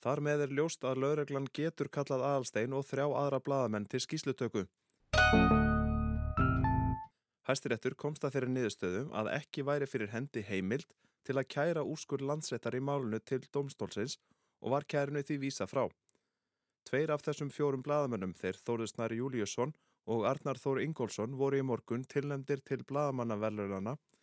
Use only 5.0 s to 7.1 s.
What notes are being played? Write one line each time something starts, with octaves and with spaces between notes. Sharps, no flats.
D1 D#5 F#5
F3 A3 C#4
D2 A3
E1 A1 C3 E6 F6
A5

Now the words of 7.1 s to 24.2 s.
Hæstirettur komst að þeirri niðurstöðu að ekki væri fyrir hendi heimild til að kæra úrskur landsrettar í málunu til domstólsins og var kærinu því vísa frá. Tveir af þessum fjórum bladamennum þeir Þóruðsnari Júliusson og Arnar Þór Ingólfsson voru í morgun tilnefndir til bladamannavelurana